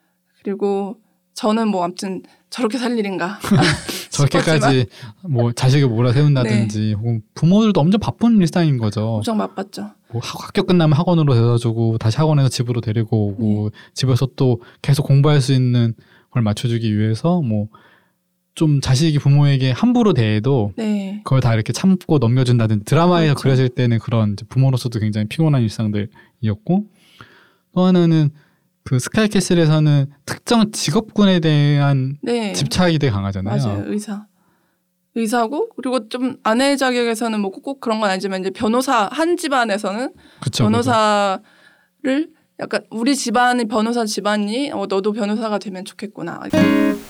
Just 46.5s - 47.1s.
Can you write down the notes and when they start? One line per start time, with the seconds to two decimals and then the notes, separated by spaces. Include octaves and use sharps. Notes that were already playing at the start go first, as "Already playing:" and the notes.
46.53 D#4
46.57 C#4
46.61 G#3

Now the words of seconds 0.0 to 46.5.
그리고 저는 뭐 아무튼 저렇게 살 일인가 저렇게까지 뭐 자식을 몰아세운다든지 네. 혹은 부모들도 엄청 바쁜 일상인 거죠. 엄청 바빴죠. 뭐 학교 끝나면 학원으로 데려다주고 다시 학원에서 집으로 데리고 오고 네. 집에서 또 계속 공부할 수 있는 걸 맞춰주기 위해서 뭐 좀 자식이 부모에게 함부로 대해도 네. 그걸 다 이렇게 참고 넘겨준다든 드라마에서 그렇죠. 그려질 때는 그런 부모로서도 굉장히 피곤한 일상들이었고 또 하나는 그 스카이캐슬에서는 특정 직업군에 대한 네. 집착이 되게 강하잖아요. 맞아요. 의사. 의사고 그리고 좀 아내 자격에서는 뭐 꼭 그런 건 아니지만 이제 변호사 한 집안에서는 그쵸, 변호사를 그쵸. 약간 우리 집안이 변호사 집안이 어 너도 변호사가 되면 좋겠구나.